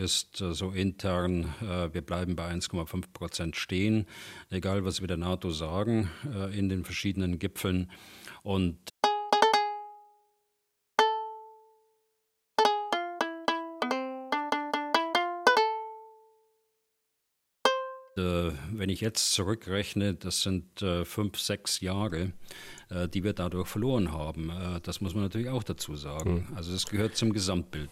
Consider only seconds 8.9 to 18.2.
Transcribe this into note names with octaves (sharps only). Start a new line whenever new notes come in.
G#4
G#4
A4
G#4
A4
A4
G#4
F4
E4
E4
B3
C4
D4
D4
D4
E4
F4
B4
A4
C5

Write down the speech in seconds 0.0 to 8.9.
ist, äh, so intern, äh, wir bleiben bei 1,5 Prozent stehen, egal was wir der NATO sagen, in den verschiedenen Gipfeln. Und